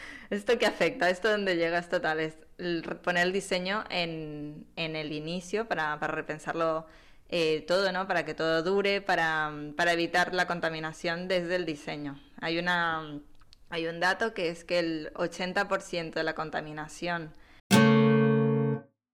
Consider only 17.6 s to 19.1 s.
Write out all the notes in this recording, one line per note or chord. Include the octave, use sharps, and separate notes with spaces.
C#3 A3 A#3